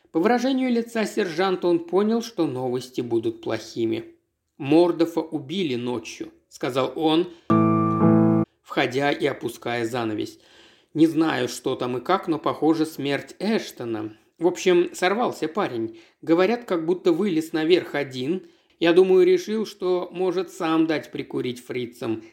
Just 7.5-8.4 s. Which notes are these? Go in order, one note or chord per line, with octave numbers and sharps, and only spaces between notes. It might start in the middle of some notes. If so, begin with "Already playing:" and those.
Already playing: A2 E3 D6
A2 E3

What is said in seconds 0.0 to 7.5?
По выражению лица сержанта он понял, что новости будут плохими. «Мордофа убили ночью»,– сказал он,